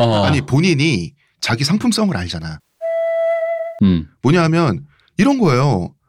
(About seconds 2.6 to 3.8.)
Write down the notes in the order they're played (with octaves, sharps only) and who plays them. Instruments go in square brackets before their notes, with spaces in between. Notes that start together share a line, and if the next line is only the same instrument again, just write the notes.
[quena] E5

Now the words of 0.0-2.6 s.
어. 아니 본인이 자기 상품성을 알잖아.